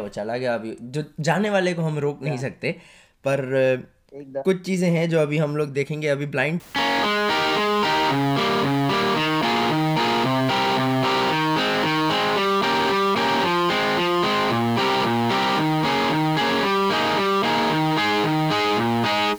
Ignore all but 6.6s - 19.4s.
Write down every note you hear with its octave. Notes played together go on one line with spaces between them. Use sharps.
A#3 C#4
G#3
D#4 G4 A#4
G#3
D#4 G4 A#4
C#3
G3 A#3
C#3
G3 A#3
D#3
A#3 F4 G#4
D#3
A#3 F4 G#4
C3
G3 C4 G4 A#4
C3
G3 C4 G4 A#4
D#3
G#3 C4
D#3
G#3 C4
G3
A#3 C#4 G4 A#4
G3
A#3 C#4 G4 A#4
F3
G#3 C4
F3
G#3 C4
A#2
G3 C4 G4 A#4
A#2
G3 C4 G4 A#4
D#3
A#3 C#4 G#4
D#3
A#3 C#4 G#4
G3
A#3 D#4 G#4
G3
A#3 D#4 G#4
D#3
G#3 D#4 G#4
D#3
G#3 D#4 G#4
A#2
G#3 D#4 G#4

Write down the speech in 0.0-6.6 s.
वो चला गया अभी। जो जाने वाले को हम रोक नहीं सकते। पर कुछ चीज़ें हैं जो अभी हम लोग देखेंगे। अभी ब्लाइंड